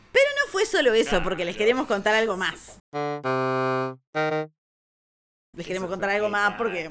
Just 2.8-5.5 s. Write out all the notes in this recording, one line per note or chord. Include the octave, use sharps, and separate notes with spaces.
D3
C3
D#3
D#3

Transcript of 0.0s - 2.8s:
Pero no fue solo eso, porque les queremos contar algo más.